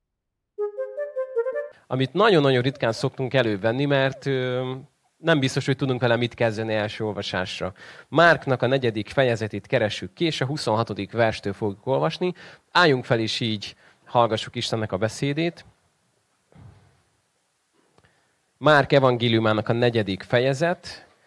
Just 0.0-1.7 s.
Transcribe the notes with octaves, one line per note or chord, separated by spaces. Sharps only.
G#4
C5
D5
C5
A#4
C5
D5